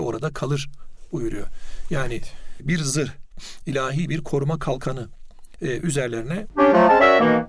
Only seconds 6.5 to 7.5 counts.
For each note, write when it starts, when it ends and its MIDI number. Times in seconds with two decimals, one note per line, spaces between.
6.57 6.70 61
6.57 6.70 62
6.57 6.70 67
6.72 6.86 53
6.72 6.86 54
6.72 6.86 57
6.88 6.99 56
6.88 6.99 60
6.88 6.99 61
6.88 6.99 81
7.00 7.17 61
7.00 7.17 66
7.00 7.17 70
7.00 7.17 74
7.00 7.17 76
7.20 7.37 47
7.20 7.37 51
7.20 7.37 52
7.20 7.37 58